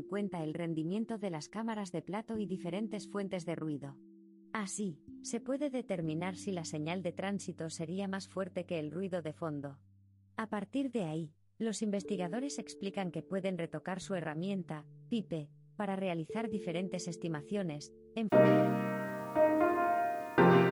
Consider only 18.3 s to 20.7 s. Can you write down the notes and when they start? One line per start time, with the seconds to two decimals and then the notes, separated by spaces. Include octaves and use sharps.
18.32 C3 G3 A#3 D#4
19.35 D#4
19.60 F4
20.38 C3 F3 A#3 G4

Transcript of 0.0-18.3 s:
cuenta el rendimiento de las cámaras de plato y diferentes fuentes de ruido. Así, se puede determinar si la señal de tránsito sería más fuerte que el ruido de fondo. A partir de ahí, los investigadores explican que pueden retocar su herramienta, PIPE, para realizar diferentes estimaciones, en